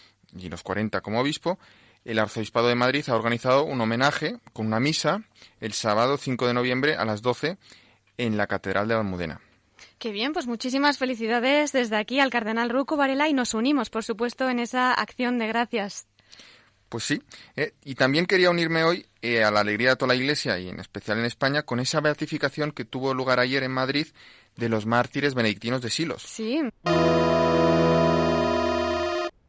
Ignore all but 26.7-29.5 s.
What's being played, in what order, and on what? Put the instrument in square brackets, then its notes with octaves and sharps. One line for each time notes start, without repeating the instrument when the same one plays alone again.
[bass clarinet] E2 [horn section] E3 [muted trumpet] E4 [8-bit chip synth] F4 D#5